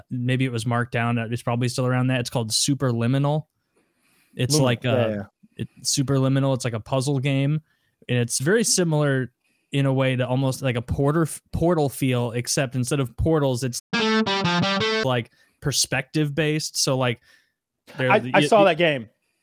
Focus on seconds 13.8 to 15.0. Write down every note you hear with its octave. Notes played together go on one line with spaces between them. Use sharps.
A#3
A3
G3
F3
G3
A3